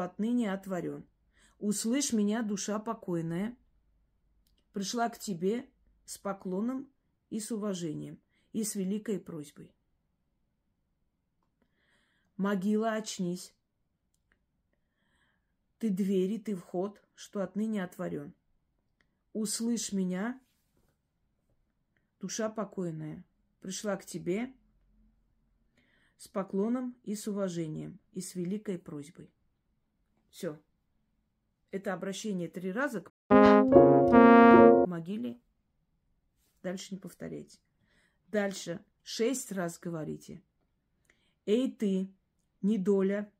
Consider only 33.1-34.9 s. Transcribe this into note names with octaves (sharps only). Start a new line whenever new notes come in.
G#3 C4
C#3 F4 A#4 C#5
A#3 C4
F4 A#4 C#5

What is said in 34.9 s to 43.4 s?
могиле. Дальше не повторяйте. Дальше Шесть раз говорите. Эй ты, недоля,